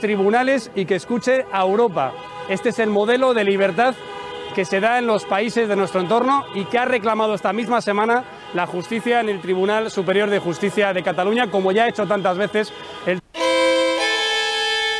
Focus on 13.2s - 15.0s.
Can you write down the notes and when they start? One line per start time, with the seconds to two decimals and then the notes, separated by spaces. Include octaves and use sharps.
13.35 E4 C5
13.99 A4 G#5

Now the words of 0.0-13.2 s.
tribunales y que escuche a Europa? Este es el modelo de libertad que se da en los países de nuestro entorno y que ha reclamado esta misma semana la justicia en el Tribunal Superior de Justicia de Cataluña, como ya ha hecho tantas veces el